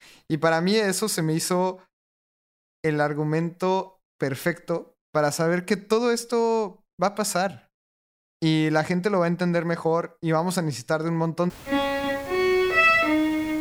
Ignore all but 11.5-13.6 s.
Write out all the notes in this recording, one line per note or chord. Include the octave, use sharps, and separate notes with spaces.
C#4
F#4
E5
D#4